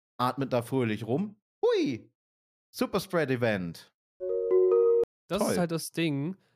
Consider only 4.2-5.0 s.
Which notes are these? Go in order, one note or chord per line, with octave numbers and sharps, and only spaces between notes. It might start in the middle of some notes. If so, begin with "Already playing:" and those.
Already playing: F#4 C#5
A#4
F#4
A#4